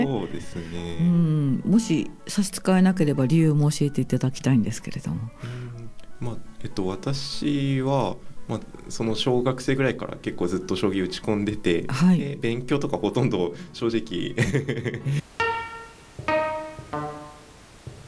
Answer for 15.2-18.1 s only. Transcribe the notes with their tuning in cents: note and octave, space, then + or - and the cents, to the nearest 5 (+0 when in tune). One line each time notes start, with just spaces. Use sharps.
A#4 -35
D#4 +0
D3 +25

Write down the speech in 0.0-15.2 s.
そうですね、うん、もし差し支えなければ理由も教えていただきたいんですけれども。まあえっと、私はまあ、その小学生ぐらいから結構ずっと将棋打ち込んでて、はい、勉強とかほとんど正直